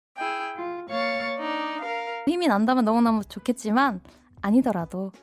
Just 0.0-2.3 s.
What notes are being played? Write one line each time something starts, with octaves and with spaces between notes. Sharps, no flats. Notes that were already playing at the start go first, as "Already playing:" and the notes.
E4 G#4 G5
F4
A#3 C#5 F5 C#6 A6
D4 D#4 D5
A#4 F5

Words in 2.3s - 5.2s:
힘이 난다면 너무너무 좋겠지만 아니더라도